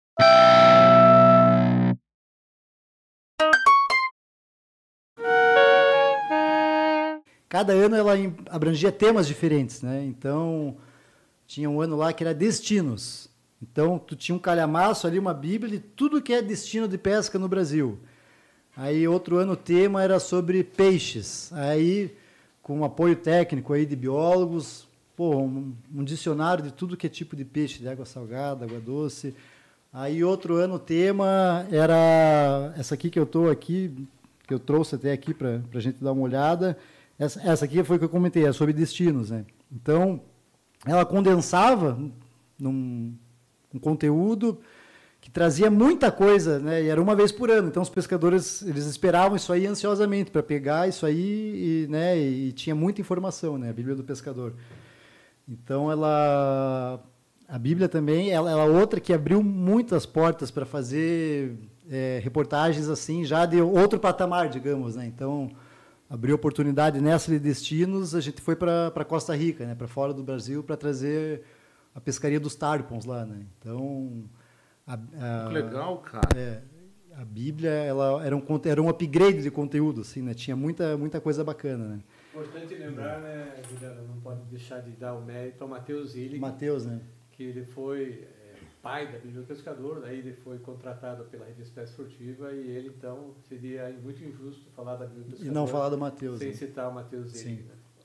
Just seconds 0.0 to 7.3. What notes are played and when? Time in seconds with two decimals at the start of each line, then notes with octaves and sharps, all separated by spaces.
0.20 B1 E5 G5
3.40 D#4
3.53 G6
3.66 C#6
3.90 C6
5.21 A#4 F#5
5.56 C#5
5.95 G#5
6.31 D#4